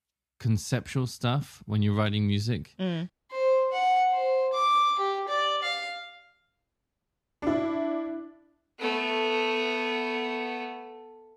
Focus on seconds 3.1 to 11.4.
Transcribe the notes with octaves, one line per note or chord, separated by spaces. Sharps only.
C5
F#5
C5
D6
G4
D5
F5
D4 E4
A3 B3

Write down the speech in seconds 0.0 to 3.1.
conceptual stuff when you're writing music mm.